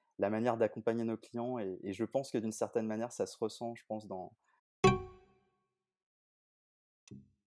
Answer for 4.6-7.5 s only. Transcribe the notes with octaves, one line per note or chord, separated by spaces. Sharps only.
F#4 G5